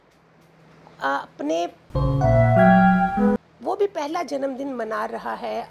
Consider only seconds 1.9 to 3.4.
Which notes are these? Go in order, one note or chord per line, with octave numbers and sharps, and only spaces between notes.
A#1 C#3 C5
A#2 E5 F#5
F#3 G5 F6 G#6
G#3 B3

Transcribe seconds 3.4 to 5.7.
वो भी पहला जन्मदिन मना रहा है